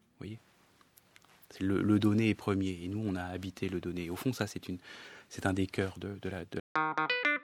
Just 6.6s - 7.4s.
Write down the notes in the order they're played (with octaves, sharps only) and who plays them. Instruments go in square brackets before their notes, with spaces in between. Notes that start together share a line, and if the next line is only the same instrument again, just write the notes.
[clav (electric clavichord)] D#3
D#3
B4
D4